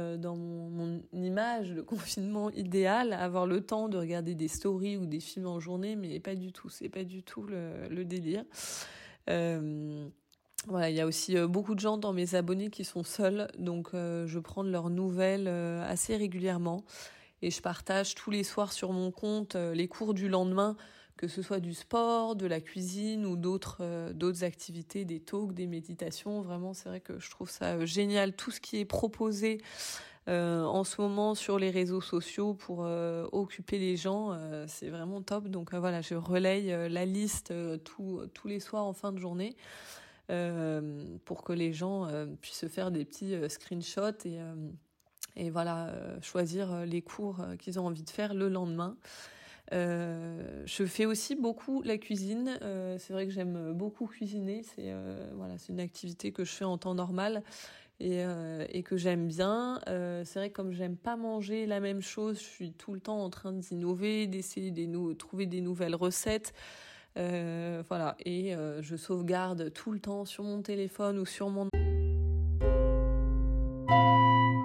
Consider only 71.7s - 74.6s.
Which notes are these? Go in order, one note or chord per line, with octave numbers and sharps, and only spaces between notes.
D#2 G4
G#1 C3 G#4
A#2 C4 F5 B5